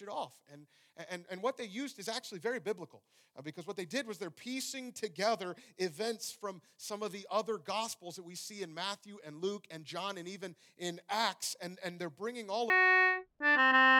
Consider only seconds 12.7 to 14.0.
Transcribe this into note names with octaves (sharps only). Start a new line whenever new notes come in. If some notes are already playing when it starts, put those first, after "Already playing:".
Already playing: F#4
D4
C4
C4